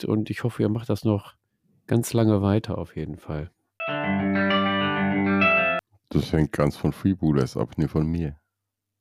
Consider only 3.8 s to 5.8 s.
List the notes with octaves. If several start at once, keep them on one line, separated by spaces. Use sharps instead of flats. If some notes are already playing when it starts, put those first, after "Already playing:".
Already playing: E5
D3
G2
G2
G3
G2 D5
G3
D3
G2
G2
G3
F2 E5
F3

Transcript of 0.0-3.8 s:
Und ich hoffe, ihr macht das noch ganz lange weiter auf jeden Fall.